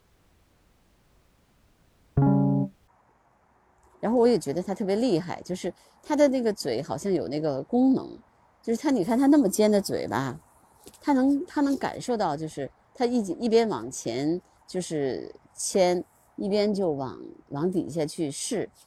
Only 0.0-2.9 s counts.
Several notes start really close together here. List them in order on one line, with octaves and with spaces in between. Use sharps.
C#3 C#4 G3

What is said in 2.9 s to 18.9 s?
然后我也觉得它特别厉害，就是它的那个嘴好像有那个功能，就是它你看它那么尖的嘴巴，它能它能感受到，就是它一一边往前就是牵，一边就往往底下去试，